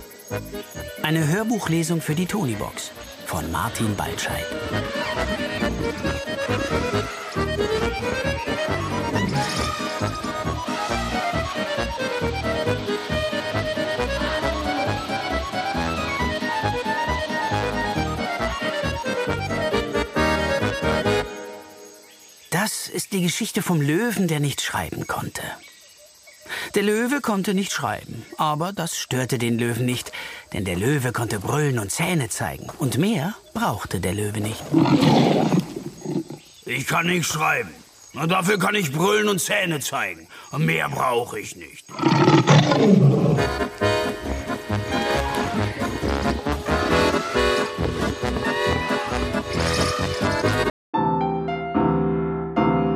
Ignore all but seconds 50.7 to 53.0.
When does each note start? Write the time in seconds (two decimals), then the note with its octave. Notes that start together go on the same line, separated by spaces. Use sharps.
50.94 D2 C3 E3 A5
51.21 G5
51.48 F5
51.75 D2 C3 E3
52.56 D2 C3 E3 F5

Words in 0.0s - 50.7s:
Eine Hörbuchlesung für die Tonybox von Martin Baltscheid. Das ist die Geschichte vom Löwen, der nicht schreiben konnte. Der Löwe konnte nicht schreiben, aber das störte den Löwen nicht, denn der Löwe konnte brüllen und Zähne zeigen, und mehr brauchte der Löwe nicht. Ich kann nicht schreiben, dafür kann ich brüllen und Zähne zeigen, und mehr brauche ich nicht.